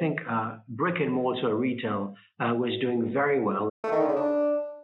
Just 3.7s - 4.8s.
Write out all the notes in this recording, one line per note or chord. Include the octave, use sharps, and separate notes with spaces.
A3
D#3
D3
C#3
D4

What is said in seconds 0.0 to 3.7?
think uh, brick and mortar retail uh, was doing very well